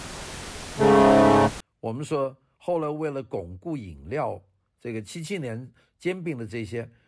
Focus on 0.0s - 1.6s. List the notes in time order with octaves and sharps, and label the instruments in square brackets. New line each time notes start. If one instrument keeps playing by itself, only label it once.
[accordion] G#2 C#3 A3